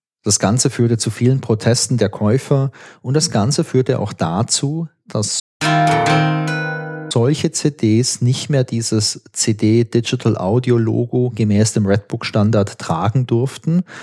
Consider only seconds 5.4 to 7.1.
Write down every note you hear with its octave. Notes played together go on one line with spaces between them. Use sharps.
D#3 G3 E4 F4
F2 A#2
D#3 C4
B4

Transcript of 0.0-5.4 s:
Das Ganze führte zu vielen Protesten der Käufer und das Ganze führte auch dazu, dass